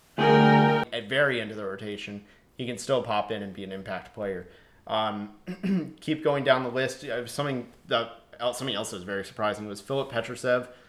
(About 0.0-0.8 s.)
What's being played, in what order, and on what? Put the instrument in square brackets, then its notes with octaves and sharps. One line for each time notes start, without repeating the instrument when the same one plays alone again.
[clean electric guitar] D2 G#4 [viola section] A#4 G5